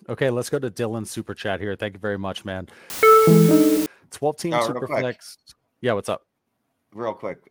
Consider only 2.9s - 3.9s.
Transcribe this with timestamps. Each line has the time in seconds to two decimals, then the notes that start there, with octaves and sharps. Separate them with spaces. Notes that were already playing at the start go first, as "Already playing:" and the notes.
3.03 A4
3.27 E3 G#3
3.49 D4 D#4